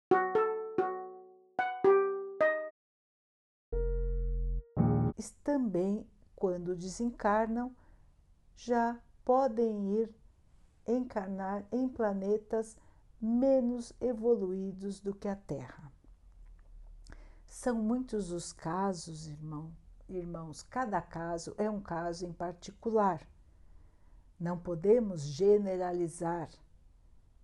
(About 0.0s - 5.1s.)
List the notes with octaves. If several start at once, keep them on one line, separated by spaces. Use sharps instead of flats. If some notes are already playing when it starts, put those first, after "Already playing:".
F#4
A4
F#4
F#5
G4
D#5
F1 A#4
A#1 D#2 A#2 G#3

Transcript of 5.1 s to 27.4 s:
também, quando desencarnam, já podem ir encarnar em planetas menos evoluídos do que a Terra. São muitos os casos, irmão, irmãos, cada caso é um caso em particular. Não podemos generalizar,